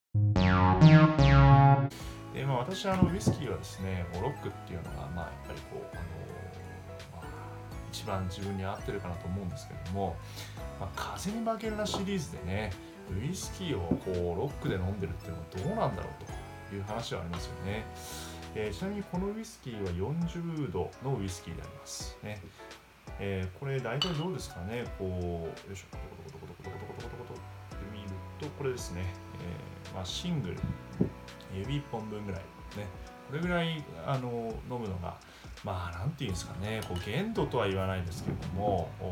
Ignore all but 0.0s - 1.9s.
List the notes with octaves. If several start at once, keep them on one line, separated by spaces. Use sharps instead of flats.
G#2
G#1 F#2
D#3 E3
B1 C#3
B2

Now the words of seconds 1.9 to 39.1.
でまあ、私あのウイスキーはですねロックっていうのが、まあ、やっぱりこうあの、まあ、一番自分に合ってるかなと思うんですけれども、まあ、風に負けるなシリーズでねウイスキーをこうロックで飲んでるっていうのはどうなんだろうという話はありますよね、えー、ちなみにこのウイスキーは40度のウイスキーであります、ね。えー、これ大体どうですかね。こうよいしょ。どこコトコトコトコトコトコトって見るとこれですね、えーまあ、シングル 指1本分ぐらいね これぐらいあの飲むのがまあ何て言うんですかねこう限度とは言わないですけれども